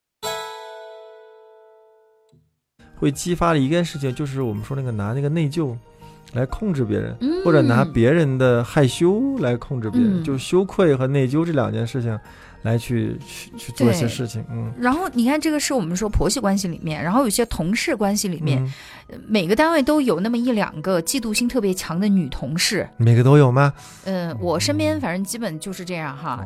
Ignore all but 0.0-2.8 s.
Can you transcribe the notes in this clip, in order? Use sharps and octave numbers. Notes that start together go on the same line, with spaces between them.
A4 B4 E5 F#5 G#5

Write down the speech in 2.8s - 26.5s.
会激发了一件事情，就是我们说那个拿那个内疚来控制别人，或者拿别人的害羞来控制别人，就羞愧和内疚这两件事情。来去去去做一些事情，嗯。然后你看，这个是我们说婆媳关系里面，然后有些同事关系里面，每个单位都有那么一两个嫉妒心特别强的女同事。每个都有吗？嗯，我身边反正基本就是这样哈。